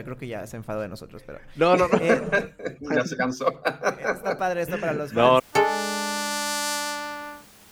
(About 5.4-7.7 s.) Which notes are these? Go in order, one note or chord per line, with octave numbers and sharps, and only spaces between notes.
G#3 D4 A4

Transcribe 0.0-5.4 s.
creo que ya se enfadó de nosotros, pero. No, no, no. Eh, ya se cansó. Está padre esto para los fans. No,